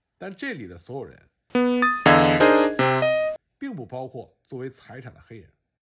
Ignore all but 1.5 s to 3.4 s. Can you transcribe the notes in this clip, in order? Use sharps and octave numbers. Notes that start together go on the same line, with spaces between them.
B3
D#6 A6
E2 D3 D#5 F5 E6 G#6
D4 D#4 G#4 A#4 C5 D#5
C3 C4
D#5